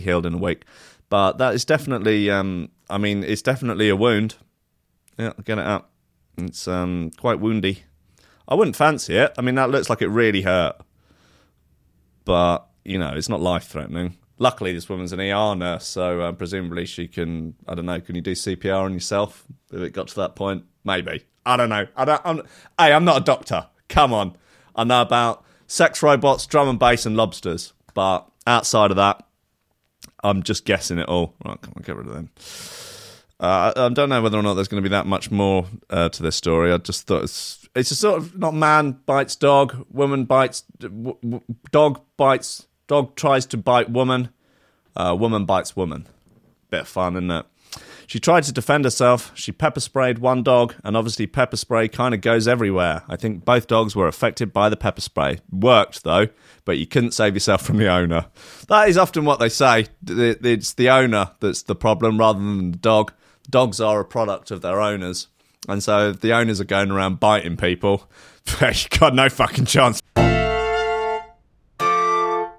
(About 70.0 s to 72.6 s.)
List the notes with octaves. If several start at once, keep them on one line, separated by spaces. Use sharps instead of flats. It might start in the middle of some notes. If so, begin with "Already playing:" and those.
A1 A#2 A3 E5 F5
F3 A3 D6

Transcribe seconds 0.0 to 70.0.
healed in a week, but that is definitely. Um, I mean, it's definitely a wound. Yeah, get it out. It's um, quite woundy. I wouldn't fancy it. I mean, that looks like it really hurt, but you know, it's not life threatening. Luckily, this woman's an ER nurse, so uh, presumably she can. I don't know. Can you do CPR on yourself if it got to that point? Maybe. I don't know. I don't. I'm, hey, I'm not a doctor. Come on. I know about sex robots, drum and bass, and lobsters, but outside of that, I'm just guessing it all. Right, come on, get rid of them. Uh, I, I don't know whether or not there's going to be that much more uh, to this story. I just thought it's it's a sort of not man bites dog, woman bites w- w- dog bites dog tries to bite woman, uh, woman bites woman. Bit of fun, isn't it? She tried to defend herself. She pepper sprayed one dog, and obviously pepper spray kind of goes everywhere. I think both dogs were affected by the pepper spray. Worked though, but you couldn't save yourself from the owner. That is often what they say. It's the owner that's the problem rather than the dog. Dogs are a product of their owners, and so the owners are going around biting people. You've got no fucking chance